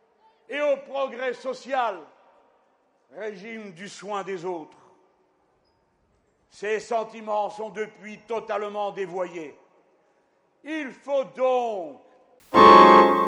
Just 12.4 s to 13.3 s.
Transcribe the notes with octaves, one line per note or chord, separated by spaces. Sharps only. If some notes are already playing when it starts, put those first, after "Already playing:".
F#3 G#3 C#4 D#4 F4 A4 C5 C#6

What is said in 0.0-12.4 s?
et au progrès social, régime du soin des autres. Ces sentiments sont depuis totalement dévoyés. Il faut donc